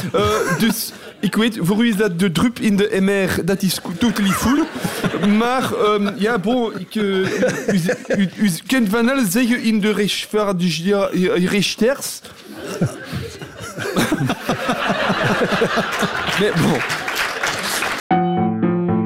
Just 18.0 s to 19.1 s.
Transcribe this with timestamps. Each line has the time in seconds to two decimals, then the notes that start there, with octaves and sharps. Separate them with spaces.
18.11 F3 F#5
18.37 A2
18.63 F3
18.89 A2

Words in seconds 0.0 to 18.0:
Uh, dus ik weet, voor u is dat de drup in de MR, dat is totally full. Maar um, ja, bon, ik, u, u, u, kunt van alles zeggen in de rechters. Mais bon.